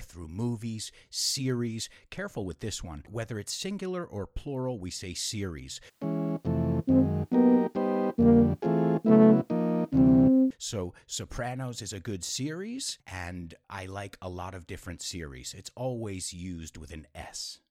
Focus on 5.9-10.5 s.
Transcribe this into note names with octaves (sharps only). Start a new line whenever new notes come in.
E3 G#3 C#4
F2 C3 E3 A3
F#2 D#3 G#3 C4
F#3 A#3 B3 D#4 G4 A#4
G3 B3 D#4 G4 C5
F2 D3 G3 A#3
E3 A3 C4 F4 G#4
C#3 F#3 A3 B3 E4
F3 A#3 D#4
D2 C3 E3 G3 C4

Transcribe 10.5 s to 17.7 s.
So, Sopranos is a good series, and I like a lot of different series. It's always used with an S.